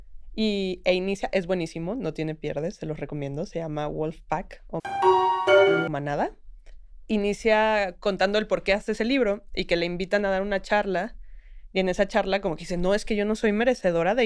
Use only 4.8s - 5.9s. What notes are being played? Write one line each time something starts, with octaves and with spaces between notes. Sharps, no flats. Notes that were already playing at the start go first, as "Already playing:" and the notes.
G5
F#4 A#5 C#6
G4 D5 F#5 F6 C#7 F#7
E3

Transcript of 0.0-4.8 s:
y, e inicia, es buenísimo, no tiene pierdes, se los recomiendo, se llama Wolfpack o